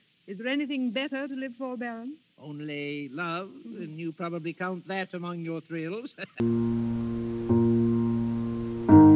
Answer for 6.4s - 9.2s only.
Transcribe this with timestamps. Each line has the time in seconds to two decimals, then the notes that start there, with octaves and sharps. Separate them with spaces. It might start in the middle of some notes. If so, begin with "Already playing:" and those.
Already playing: A#2
7.49 A#2
8.89 G#2 D#3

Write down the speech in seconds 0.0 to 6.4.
Is there anything better to live for, Baron? Only love, and you probably count that among your thrills.